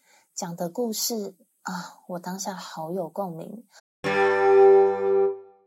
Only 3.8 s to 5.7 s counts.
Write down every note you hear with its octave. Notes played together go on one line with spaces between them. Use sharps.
G2 G3